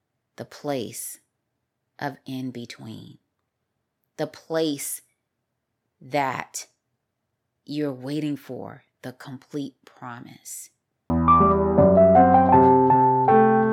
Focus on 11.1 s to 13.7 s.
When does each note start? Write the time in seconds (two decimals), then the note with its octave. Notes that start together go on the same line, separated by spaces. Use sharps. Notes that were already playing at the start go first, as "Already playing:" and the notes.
Already playing: E2
11.28 D6
11.40 G3
11.78 F#2 D5
11.97 E5
12.15 C4 F#5
12.34 G5
12.49 G5
12.52 C3 A5
12.90 C3 A5
13.28 A3 G5